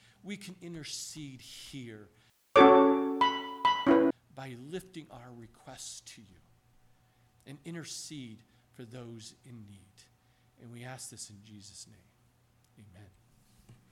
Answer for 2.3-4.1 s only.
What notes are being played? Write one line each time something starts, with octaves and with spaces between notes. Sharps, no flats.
C#4 F#4 A4 C#5 D6
B5
B5
C#4 E4 B4